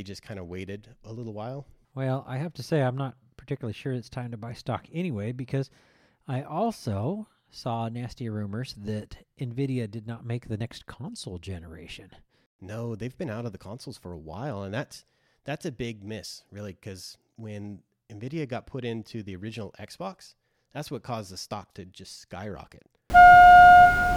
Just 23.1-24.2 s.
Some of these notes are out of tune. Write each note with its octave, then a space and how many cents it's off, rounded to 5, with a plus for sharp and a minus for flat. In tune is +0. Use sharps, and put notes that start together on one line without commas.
F5 +40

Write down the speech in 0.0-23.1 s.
just kind of waited a little while. Well, I have to say, I'm not particularly sure it's time to buy stock anyway because I also saw nasty rumors that NVIDIA did not make the next console generation. No, they've been out of the consoles for a while, and that's that's a big miss, really, because when Nvidia got put into the original Xbox, that's what caused the stock to just skyrocket